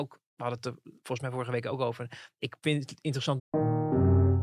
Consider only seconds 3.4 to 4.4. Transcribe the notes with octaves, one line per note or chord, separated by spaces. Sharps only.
A#2 D#3
F#2 C3